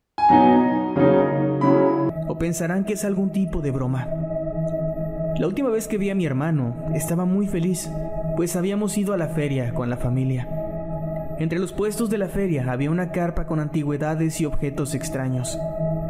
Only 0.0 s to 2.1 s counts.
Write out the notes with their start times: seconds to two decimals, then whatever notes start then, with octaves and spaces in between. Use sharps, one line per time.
0.18 G#5
0.29 B2 F#3 B3 D#4 A#5
0.96 C#3 F#3 A#3 D#4
1.61 C#3 F#3 C#4 E4 B5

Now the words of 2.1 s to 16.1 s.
o pensarán que es algún tipo de broma. La última vez que vi a mi hermano estaba muy feliz pues habíamos ido a la feria con la familia. Entre los puestos de la feria había una carpa con antigüedades y objetos extraños.